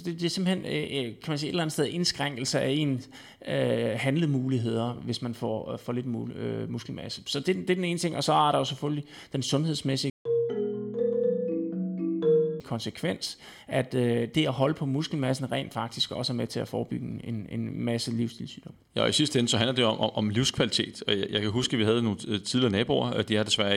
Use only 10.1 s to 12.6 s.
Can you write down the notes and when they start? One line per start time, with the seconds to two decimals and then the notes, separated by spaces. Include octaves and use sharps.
10.25 B2 A#4
10.49 B3 G#4
10.53 G#3
10.74 B2
10.94 A#4
10.99 G#3 B3 B4
11.13 A#4
11.24 F#3 B4
11.48 C#4 E4
11.73 F#3
11.98 C#4 E4
12.22 E3 A#4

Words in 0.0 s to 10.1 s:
Det, det er simpelthen, øh, øh kan man sige, et eller andet sted indskrænkelse af en øh, handlemuligheder, hvis man får, øh, får lidt mul, øh, muskelmasse. Så det, det er den ene ting, og så er der jo selvfølgelig den sundhedsmæssige